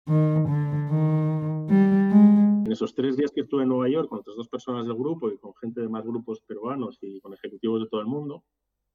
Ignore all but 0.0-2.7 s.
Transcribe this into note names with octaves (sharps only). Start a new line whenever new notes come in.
D#3
D3
D#3
G3
G#3